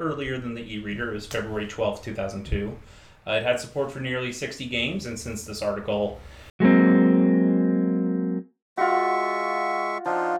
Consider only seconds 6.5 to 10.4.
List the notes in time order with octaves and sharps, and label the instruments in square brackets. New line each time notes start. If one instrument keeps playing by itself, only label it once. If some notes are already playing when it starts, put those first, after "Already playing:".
[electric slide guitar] F#3 G#3 A#3 C4
[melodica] G#3 E5 C#6 [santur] F4 F#4
[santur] F3 [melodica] D4 D#4 F4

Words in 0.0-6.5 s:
earlier than the e reader. It was February 12th, 2002. Uh, it had support for nearly 60 games, and since this article uh,